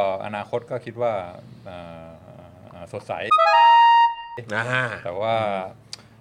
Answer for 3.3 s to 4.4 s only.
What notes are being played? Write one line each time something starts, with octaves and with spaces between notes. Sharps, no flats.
D#6
E5
G#5
A#5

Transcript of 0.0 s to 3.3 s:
อนาคตก็คิดว่าอ่าอ่าสดใส